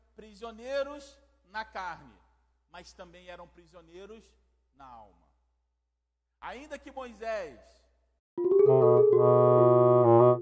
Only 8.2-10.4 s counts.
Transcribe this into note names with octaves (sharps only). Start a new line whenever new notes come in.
F4
F#4
G4
G#4
C3 A4
B2 A4
G#4
B2 F#4
F4
A#2
B2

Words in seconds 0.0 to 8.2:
prisioneiros na carne, mas também eram prisioneiros na alma. Ainda que Moisés